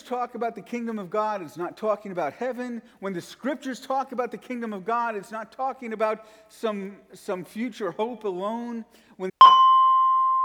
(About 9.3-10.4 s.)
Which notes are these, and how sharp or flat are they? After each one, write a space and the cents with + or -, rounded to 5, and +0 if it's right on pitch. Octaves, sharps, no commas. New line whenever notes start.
C6 +5